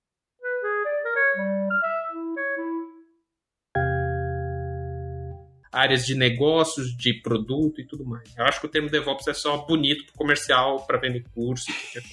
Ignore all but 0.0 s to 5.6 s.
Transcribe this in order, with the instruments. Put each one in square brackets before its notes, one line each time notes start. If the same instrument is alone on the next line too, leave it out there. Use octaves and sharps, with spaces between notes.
[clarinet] B4
G#4
D5
A#4
C#5
G3
F6
E5
E4
C#5
E4
[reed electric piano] E2 C3 G4 F5 G5 G#6